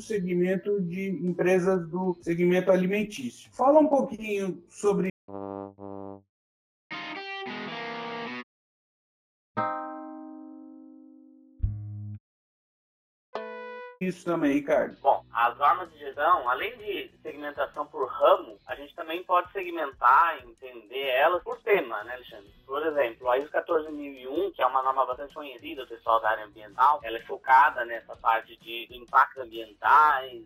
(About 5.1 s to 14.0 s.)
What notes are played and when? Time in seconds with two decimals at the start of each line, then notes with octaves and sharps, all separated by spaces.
5.29 G2
5.79 G2
6.92 D#4 F4
7.17 G4
7.47 B2 G#3
7.68 E3 A#3
8.26 B2
9.57 C4 D#4
11.63 G#2
13.35 A3 B4